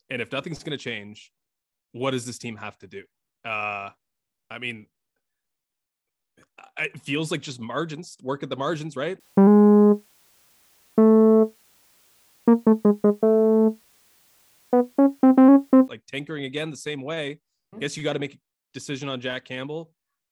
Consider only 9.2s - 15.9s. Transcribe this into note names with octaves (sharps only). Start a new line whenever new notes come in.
G3
G#3
A3
A#3
A3
G#3
G#3
A3
B3
C#4
C4
C4
C#4
C4